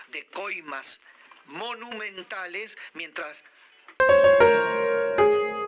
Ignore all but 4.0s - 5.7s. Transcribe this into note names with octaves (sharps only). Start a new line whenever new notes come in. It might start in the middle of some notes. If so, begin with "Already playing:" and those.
Already playing: C5
C#5
C#5
A#4
G#4